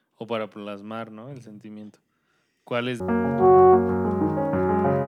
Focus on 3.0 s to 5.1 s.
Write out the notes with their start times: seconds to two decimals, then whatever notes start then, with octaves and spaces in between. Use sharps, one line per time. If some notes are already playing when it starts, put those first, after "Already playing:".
Already playing: F#2
3.08 A#3
3.24 C#3
3.40 F#2 F#4
3.56 F#2
3.73 A#3
3.89 F#2
4.05 G#3
4.21 D#3
4.37 C#4
4.53 F#2
4.69 G#3
4.84 C#3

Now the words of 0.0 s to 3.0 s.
o para plasmar, ¿no? El sentimiento. ¿Cuál es?